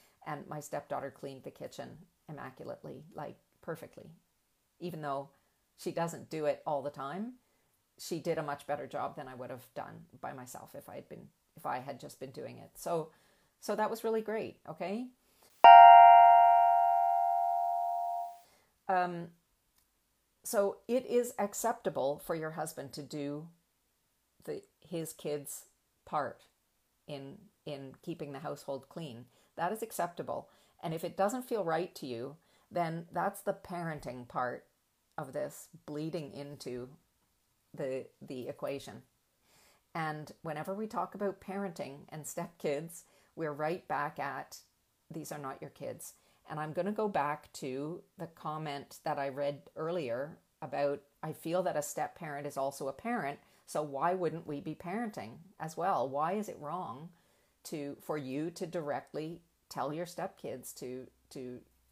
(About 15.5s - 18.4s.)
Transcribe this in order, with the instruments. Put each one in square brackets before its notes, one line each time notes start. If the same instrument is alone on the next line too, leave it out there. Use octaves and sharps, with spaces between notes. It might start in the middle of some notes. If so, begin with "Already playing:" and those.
[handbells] F5 G5 A#5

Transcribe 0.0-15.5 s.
And my stepdaughter cleaned the kitchen immaculately, like perfectly. Even though she doesn't do it all the time, she did a much better job than I would have done by myself if I had been if I had just been doing it. So so that was really great, okay?